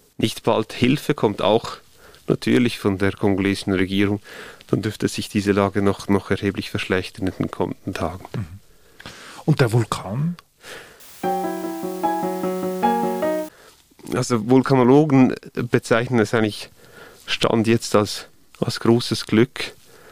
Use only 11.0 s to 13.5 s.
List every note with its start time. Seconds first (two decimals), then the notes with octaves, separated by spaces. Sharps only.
11.23 F#3 G5
11.44 E4
11.63 E4
11.83 F#3
12.03 E4 G#5
12.23 F#3
12.43 F#3
12.63 F#3
12.83 A#3 G#5
13.03 F#3
13.22 D#4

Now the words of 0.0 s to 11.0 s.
nicht bald Hilfe kommt, auch natürlich von der kongolesischen Regierung, dann dürfte sich diese Lage noch, noch erheblich verschlechtern in den kommenden Tagen. Mhm. Und der Vulkan?